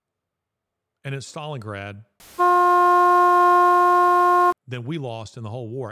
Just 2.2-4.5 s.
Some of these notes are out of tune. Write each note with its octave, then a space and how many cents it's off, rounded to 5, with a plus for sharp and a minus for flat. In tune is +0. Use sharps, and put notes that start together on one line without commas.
F4 +30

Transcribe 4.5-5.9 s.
than we lost in the whole war.